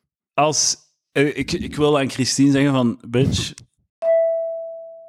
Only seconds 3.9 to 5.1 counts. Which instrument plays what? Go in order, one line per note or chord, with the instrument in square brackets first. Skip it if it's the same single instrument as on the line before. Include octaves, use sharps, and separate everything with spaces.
[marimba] E5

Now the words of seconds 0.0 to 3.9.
als... eh, ik, ik wil aan Christine zeggen van, bitch,